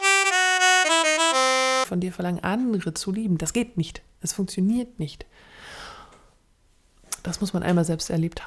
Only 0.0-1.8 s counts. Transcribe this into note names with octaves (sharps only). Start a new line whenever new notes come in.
G4
G4
F#4
F#4
D#4
E4
D#4
E4
C4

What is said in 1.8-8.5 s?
von dir verlangen, andere zu lieben? Das geht nicht. Es funktioniert nicht. Das muss man einmal selbst erlebt